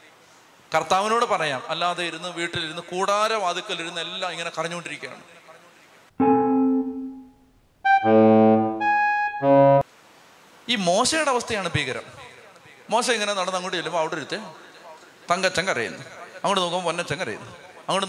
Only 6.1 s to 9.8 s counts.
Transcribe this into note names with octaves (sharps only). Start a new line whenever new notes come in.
C4 A4 G#5
G5
A2
G#5
C#3